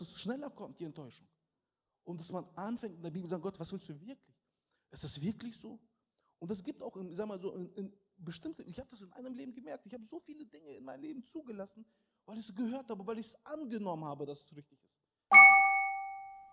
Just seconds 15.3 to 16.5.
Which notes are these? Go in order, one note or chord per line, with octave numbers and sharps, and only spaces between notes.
G5 D6 C#7